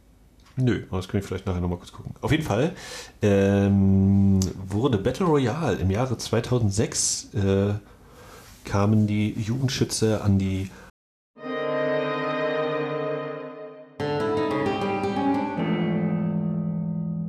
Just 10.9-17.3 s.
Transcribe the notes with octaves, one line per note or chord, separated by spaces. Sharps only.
D3 D#3 C4 D#5
D3
E4
D#4
C#3
G4
G3
G4
C#4
D4
E2 G#2 F3 A3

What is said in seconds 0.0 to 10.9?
Nö, das können wir vielleicht nachher nochmal kurz gucken. Auf jeden Fall ähm, wurde Battle Royale im Jahre 2006 äh, kamen die Jugendschützer an die